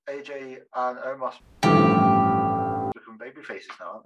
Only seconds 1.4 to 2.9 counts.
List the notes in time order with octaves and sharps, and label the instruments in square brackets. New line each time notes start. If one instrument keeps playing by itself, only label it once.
[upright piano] A1 G2 F3 A3 E4 [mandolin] G4